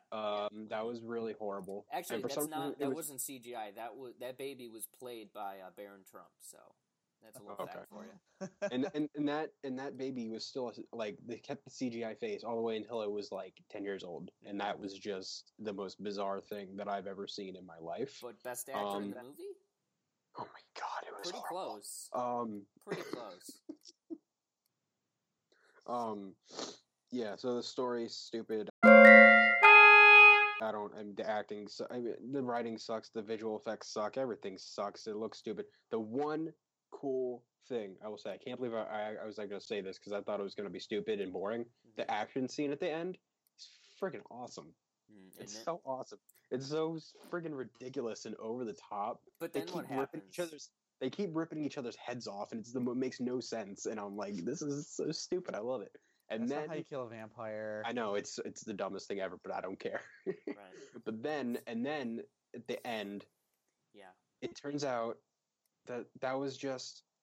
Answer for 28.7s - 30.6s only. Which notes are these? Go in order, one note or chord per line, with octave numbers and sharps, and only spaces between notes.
A3 C5 C#5 F5
A#6 B6
G#4 A5 F6